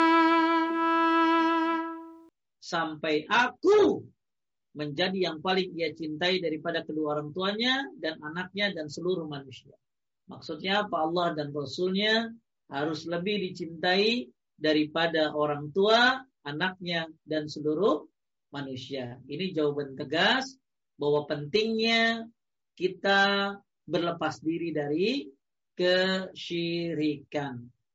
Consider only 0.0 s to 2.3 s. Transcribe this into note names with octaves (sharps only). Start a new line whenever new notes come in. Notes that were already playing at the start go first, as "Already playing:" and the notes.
Already playing: E4
E4